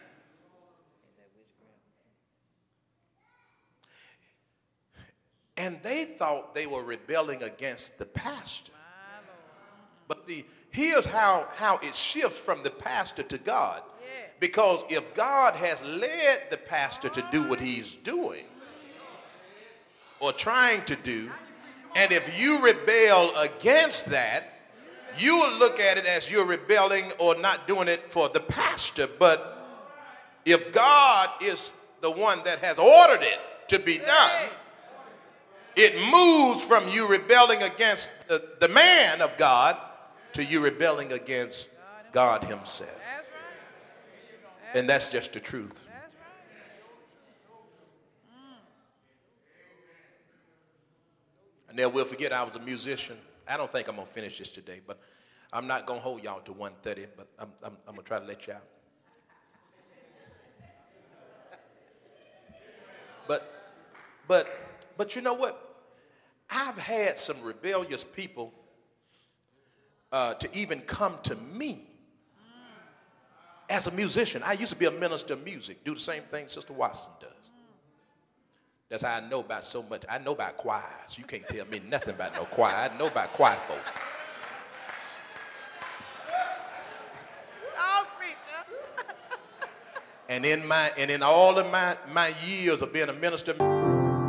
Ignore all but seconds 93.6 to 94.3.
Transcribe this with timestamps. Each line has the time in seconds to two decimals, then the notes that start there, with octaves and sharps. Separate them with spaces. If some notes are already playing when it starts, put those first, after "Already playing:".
Already playing: G1 G4
93.82 F2 C3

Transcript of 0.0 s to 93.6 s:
Ain't that witchcraft? And they thought they were rebelling against the pastor. But see, here's how, how it shifts from the pastor to God. Yeah. Because if God has led the pastor to do what he's doing or trying to do, and if you rebel against that, you will look at it as you're rebelling or not doing it for the pastor. But if God is the one that has ordered it to be done, it moves from you rebelling against the, the man of God to you rebelling against God Himself. And that's just the truth. Then we'll forget I was a musician. I don't think I'm gonna finish this today, but I'm not gonna hold y'all to 1:30. But I'm, I'm, I'm gonna try to let you out. But, but, but you know what? I've had some rebellious people uh, to even come to me as a musician. I used to be a minister of music, do the same thing Sister Watson does. That's how I know about so much. I know about choirs. You can't tell me nothing about no choir. I know about choir folk. And in my and in all of my, my years of being a minister of